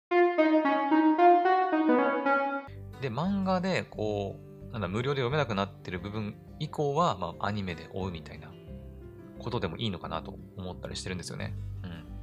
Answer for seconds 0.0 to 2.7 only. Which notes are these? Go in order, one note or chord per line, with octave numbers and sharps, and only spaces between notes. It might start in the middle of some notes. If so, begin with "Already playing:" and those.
F4
D#4
C#4
D#4
F4
F#4
D#4
B3
C#4
C#4